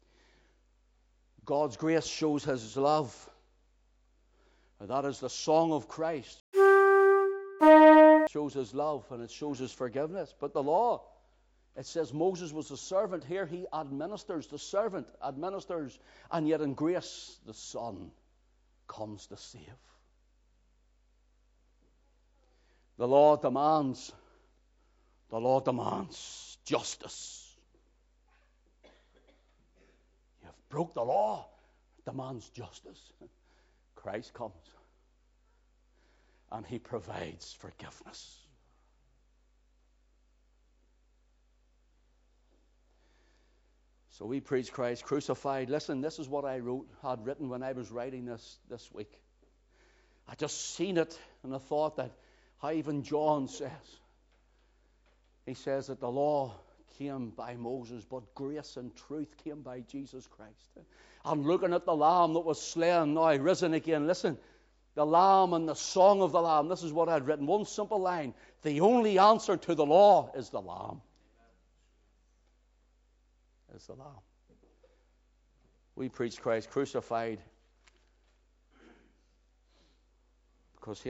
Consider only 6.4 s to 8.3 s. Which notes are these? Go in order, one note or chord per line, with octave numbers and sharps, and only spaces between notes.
G4
D#4 D#5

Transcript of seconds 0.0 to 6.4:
God's grace shows his love. And that is the song of Christ,